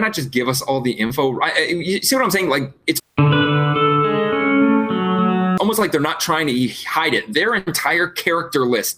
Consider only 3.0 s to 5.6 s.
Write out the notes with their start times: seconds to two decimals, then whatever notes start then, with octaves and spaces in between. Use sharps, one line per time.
3.18 D3
3.32 B4
3.47 D3
3.76 D3 A4
4.04 G#3
4.32 C#4
4.61 A3
4.90 F#3
5.18 F#3